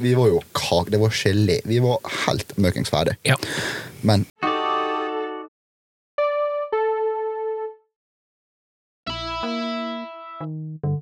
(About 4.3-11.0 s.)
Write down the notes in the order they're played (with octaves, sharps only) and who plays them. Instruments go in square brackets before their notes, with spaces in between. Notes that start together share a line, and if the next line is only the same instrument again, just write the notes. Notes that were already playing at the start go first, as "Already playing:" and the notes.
[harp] D#4 [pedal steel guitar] F#4 D5 [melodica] G4 D#6 [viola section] A4
[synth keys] D5
A4
[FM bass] A#1 [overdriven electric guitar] E5 B5
[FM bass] A#3
D#3
[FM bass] G2 [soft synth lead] D3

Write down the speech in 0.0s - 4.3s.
vi var jo kak, det var gelé. Vi var helt møkings ferdig. Ja. Men